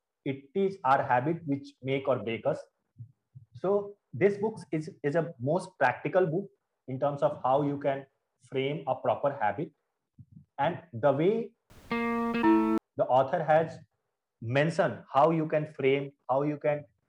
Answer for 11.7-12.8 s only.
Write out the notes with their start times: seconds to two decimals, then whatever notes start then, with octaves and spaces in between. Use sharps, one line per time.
11.91 A#3
12.34 A#3
12.43 A3 E4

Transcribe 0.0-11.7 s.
it is our habit which make or break us. So this book is, is a most practical book in terms of how you can frame a proper habit. And the way